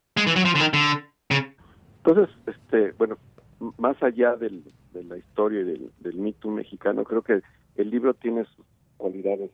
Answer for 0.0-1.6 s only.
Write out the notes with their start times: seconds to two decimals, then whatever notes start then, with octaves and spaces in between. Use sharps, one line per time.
0.17 G#3
0.27 E3
0.36 F#3
0.45 F3
0.55 D3
0.60 D#3
0.73 D3
1.31 C#3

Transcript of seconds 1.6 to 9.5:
Entonces, este, bueno, más allá del, de la historia y del, del mito mexicano, creo que el libro tiene sus cualidades